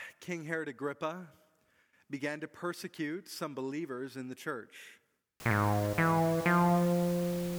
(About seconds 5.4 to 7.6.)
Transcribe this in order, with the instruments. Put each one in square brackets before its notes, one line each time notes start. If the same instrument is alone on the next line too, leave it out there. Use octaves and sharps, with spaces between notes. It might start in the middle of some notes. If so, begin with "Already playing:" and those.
[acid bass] A#2
G#2
E3
F3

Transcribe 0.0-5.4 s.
King Herod Agrippa began to persecute some believers in the church.